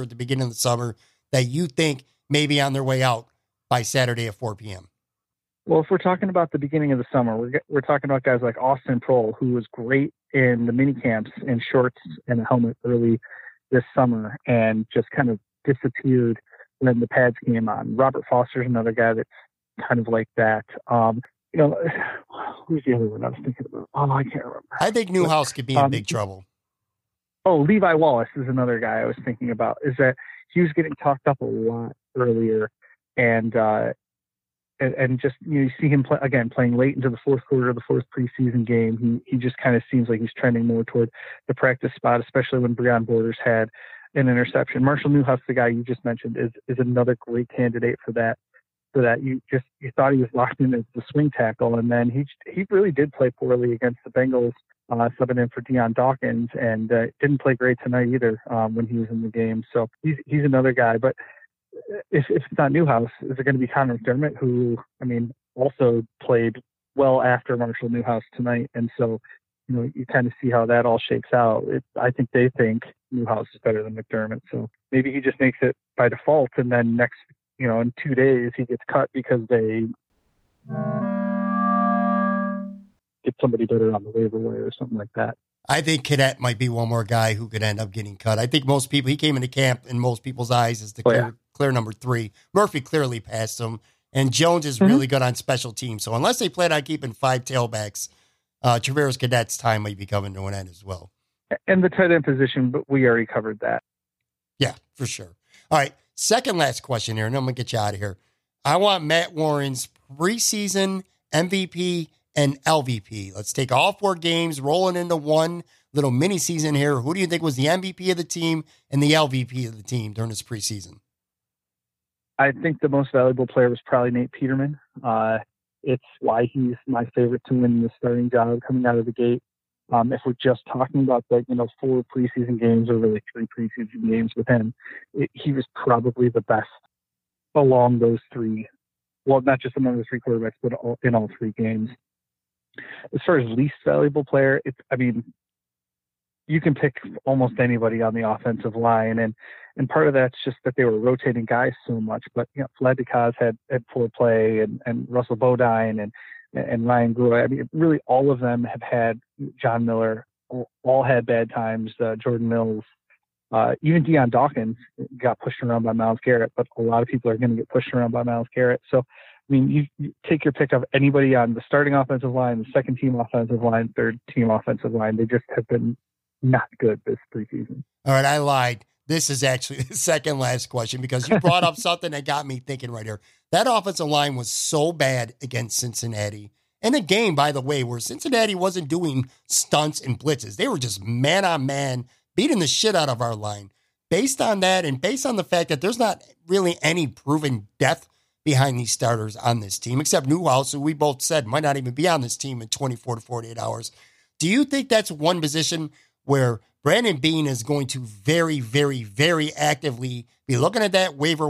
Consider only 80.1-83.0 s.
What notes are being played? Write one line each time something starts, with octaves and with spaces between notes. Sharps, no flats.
C3 D#3 G#3 A3
G3 A#3